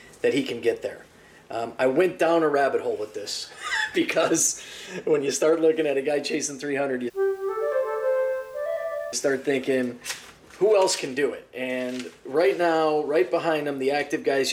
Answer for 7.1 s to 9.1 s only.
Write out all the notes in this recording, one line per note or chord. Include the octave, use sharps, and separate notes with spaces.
G4
G4
A4
D5
C5
A4
C5
D5
E5
D5
D5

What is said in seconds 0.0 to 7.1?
that he can get there. Um, I went down a rabbit hole with this because when you start looking at a guy chasing 300, you